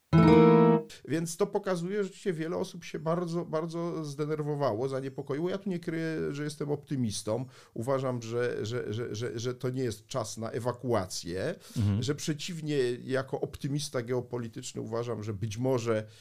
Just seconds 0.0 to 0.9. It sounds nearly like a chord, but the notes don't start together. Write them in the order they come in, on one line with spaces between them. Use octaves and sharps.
E3 A3 D#4 A#3 E4